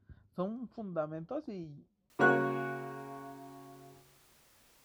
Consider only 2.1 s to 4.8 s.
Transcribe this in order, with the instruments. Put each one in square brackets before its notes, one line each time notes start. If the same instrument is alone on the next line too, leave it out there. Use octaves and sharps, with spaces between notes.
[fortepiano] C#3 A#3 F#4 C#5 C#6 F#6